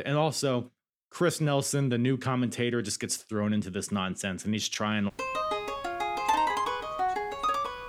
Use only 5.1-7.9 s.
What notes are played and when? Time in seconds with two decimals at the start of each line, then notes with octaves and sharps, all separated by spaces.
5.19 C5
5.35 D#5
5.51 G#4
5.68 C#5
5.84 F4
6.00 G#4
6.17 C5
6.28 A5
6.33 D#4 A#5
6.47 G#4 B5
6.57 C6
6.66 B4 C#6
6.82 D#5
6.99 F#4
7.16 G#4
7.32 C#5
7.43 D#6
7.49 C#5
7.54 D6
7.64 B4 C#6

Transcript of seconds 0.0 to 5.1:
And also, Chris Nelson, the new commentator, just gets thrown into this nonsense and he's trying to